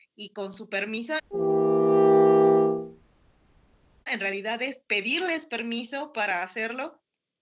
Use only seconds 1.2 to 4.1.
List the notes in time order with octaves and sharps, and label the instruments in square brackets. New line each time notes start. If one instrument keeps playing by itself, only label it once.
[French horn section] E3 A#3 G4